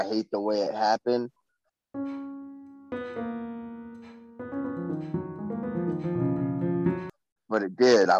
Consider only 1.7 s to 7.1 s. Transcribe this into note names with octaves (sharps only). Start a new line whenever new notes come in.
C#4
B3
A#3
B3
C#4
B3
F3
D#3
F#3
G#3
A#3
B3
F3
D#3
F3
B2
C#3
C#3
F3
F#3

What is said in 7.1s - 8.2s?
but it did. I